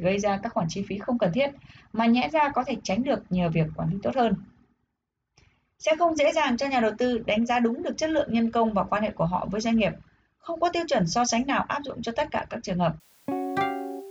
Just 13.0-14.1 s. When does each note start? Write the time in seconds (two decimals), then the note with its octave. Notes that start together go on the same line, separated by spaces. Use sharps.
13.28 C#4 F#4
13.57 G4 F5